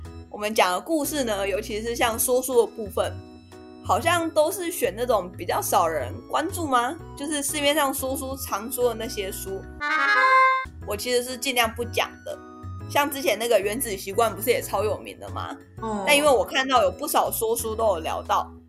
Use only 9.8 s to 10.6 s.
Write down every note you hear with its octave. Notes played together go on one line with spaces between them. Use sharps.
D4
D#4
C#4
G#4
C5